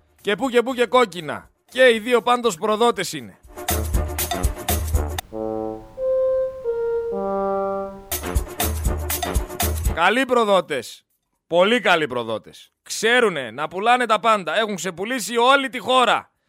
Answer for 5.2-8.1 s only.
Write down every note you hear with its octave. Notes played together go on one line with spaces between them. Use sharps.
A2
C5
A#4
G3